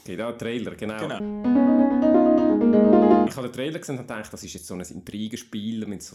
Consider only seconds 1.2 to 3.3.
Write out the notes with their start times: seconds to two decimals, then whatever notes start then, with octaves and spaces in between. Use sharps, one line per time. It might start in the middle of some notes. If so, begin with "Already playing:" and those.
Already playing: G#3
1.44 B3
1.55 C#4
1.67 D#4
1.79 C#4
1.90 B3
2.02 D#4
2.14 F4
2.26 D#4
2.38 D#4
2.49 G#3
2.61 A#3
2.73 G#3
2.84 D#4
2.93 F4
3.02 G#4
3.11 F4